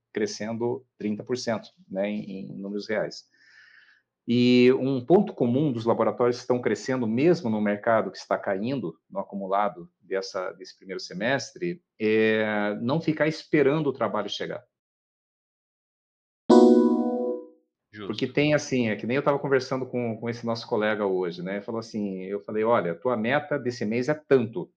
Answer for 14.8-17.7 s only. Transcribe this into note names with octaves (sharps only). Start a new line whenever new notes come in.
A#3 B3 D#4 F4 F#4 B4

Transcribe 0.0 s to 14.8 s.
crescendo 30%, né, em, em números reais. E um ponto comum dos laboratórios que estão crescendo, mesmo no mercado que está caindo, no acumulado dessa, desse primeiro semestre, é não ficar esperando o trabalho chegar.